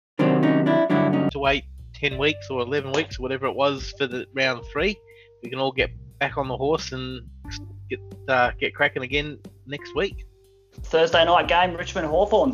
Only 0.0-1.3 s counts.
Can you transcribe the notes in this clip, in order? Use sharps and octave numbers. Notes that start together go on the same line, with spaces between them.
C3 D#3 F#3 C4 D4
C#4 D#4
D4 E4
G2 D3 F#3 D4 E4
C#4 D#4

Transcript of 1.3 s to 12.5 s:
to wait ten weeks or eleven weeks or whatever it was for the round three. We can all get back on the horse and get uh, get cracking again next week. Thursday night game, Richmond Hawthorn.